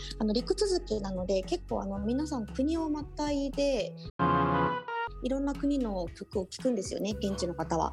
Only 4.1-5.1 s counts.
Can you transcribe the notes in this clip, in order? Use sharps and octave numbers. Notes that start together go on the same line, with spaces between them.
E2 C#3 F3 C5
B4
A#4